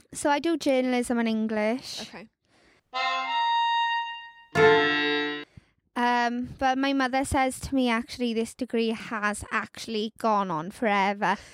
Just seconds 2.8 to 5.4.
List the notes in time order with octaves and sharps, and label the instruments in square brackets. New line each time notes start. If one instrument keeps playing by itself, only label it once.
[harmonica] C4 F5
A#5
[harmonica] D3 [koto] F4 A4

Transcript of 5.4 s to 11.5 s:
Um, but my mother says to me, actually, this degree has actually gone on forever